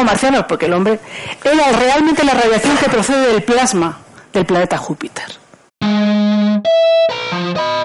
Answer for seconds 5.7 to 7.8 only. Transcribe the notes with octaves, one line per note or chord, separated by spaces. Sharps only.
G#3
E5
B4 A#5
F3
D#5 B5